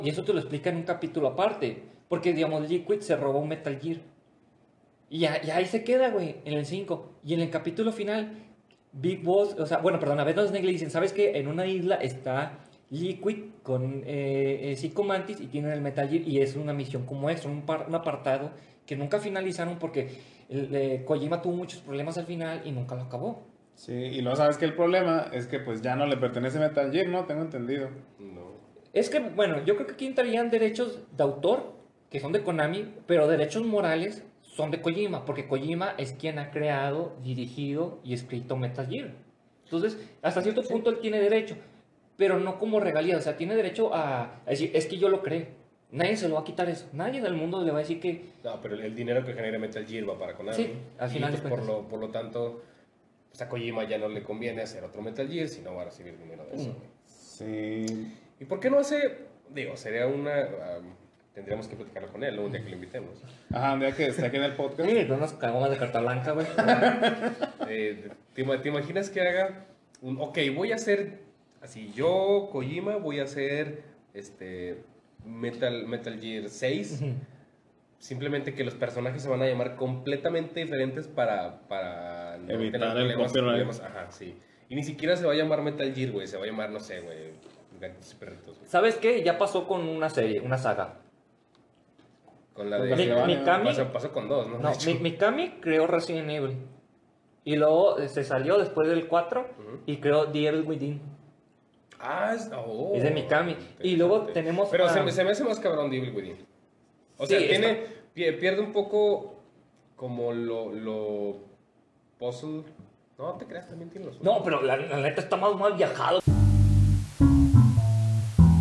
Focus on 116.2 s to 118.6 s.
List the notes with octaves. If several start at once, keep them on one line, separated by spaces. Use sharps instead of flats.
G1 G#2 D3
E1 C#2 C#4
G#2 B2 A3 C4
A2
E2 G#2 E3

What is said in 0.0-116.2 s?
Y eso te lo explica en un capítulo aparte. Porque, digamos, Liquid se robó un Metal Gear. Y, ahí se queda, güey, en el 5. Y en el capítulo final, Big Boss, o sea, bueno, perdón, a Snake le dicen, ¿sabes qué? En una isla está Liquid con eh, eh, Psycho Mantis y tienen el Metal Gear y es una misión como extra, un, par- un apartado que nunca finalizaron porque el, eh, Kojima tuvo muchos problemas al final y nunca lo acabó. Sí, y luego sabes que el problema es que pues ya no le pertenece Metal Gear, ¿no? Tengo entendido. No. Es que, bueno, yo creo que aquí entrarían derechos de autor, que son de Konami, pero derechos morales son de Kojima, porque Kojima es quien ha creado, dirigido y escrito Metal Gear. Entonces, hasta cierto punto él tiene derecho, pero no como regalía, o sea, tiene derecho a, a decir, es que yo lo creé. Nadie se lo va a quitar eso. Nadie del mundo le va a decir que... No, pero el, dinero que genera Metal Gear va para Konami. Sí, al Y, final de pues, por, lo, por lo tanto, pues a Kojima ya no le conviene hacer otro Metal Gear si no va a recibir dinero de eso. Güey. Sí. ¿Y por qué no hace? Digo, sería una. tendríamos que platicarlo con él, ¿no? Un día que lo invitemos. Ajá, un día que esté aquí en el podcast. Sí, con unas cagomas de carta blanca, güey. Eh, ¿te, ima- te imaginas que haga un. Ok, voy a hacer. Así, yo, Kojima, voy a hacer. Este. Metal, Metal Gear 6. Ujú. Simplemente que los personajes se van a llamar completamente diferentes para, para no Evitar tener el problemas, copyright. problemas. Ajá, sí. Y ni siquiera se va a llamar Metal Gear, güey. Se va a llamar, no sé, güey. Gatitos y perritos, güey. ¿Sabes qué? Ya pasó con una serie, una saga. Con la de. Mi-. Mikami- pasó, pasó con dos, ¿no? No. Mi- Mikami creó Resident Evil. Y luego eh, se salió después del 4 Ujú. y creó The Evil Within. Ah, es, oh, Es de Mikami. Y luego tenemos Pero a- se, me, se me hace más cabrón Devil Within. O Sí, sea, está- tiene, pie- pierde un poco como lo, lo puzzle. No te creas, también tiene los No, pero la, la neta está más mal viajado,